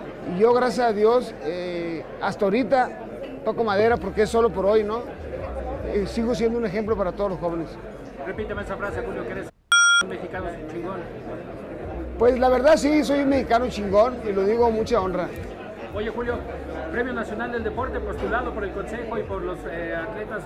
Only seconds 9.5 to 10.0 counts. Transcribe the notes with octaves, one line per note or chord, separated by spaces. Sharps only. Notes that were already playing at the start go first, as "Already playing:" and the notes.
F6